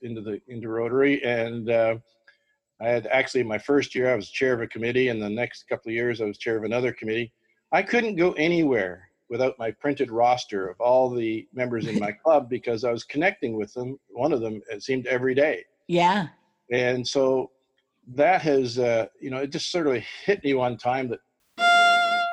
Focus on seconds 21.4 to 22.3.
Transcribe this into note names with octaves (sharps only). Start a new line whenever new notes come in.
F5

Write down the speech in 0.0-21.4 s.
into the into Rotary, and uh, I had actually my first year I was chair of a committee, and the next couple of years I was chair of another committee. I couldn't go anywhere without my printed roster of all the members in my club because I was connecting with them. One of them, it seemed every day. Yeah. And so that has, uh, you know, it just sort of hit me one time that